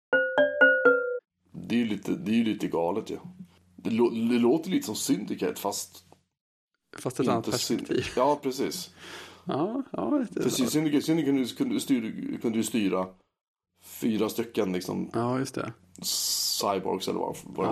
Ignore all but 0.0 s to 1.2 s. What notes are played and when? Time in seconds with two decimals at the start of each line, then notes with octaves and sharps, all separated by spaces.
0.13 C5
0.38 D5
0.61 C5
0.85 B4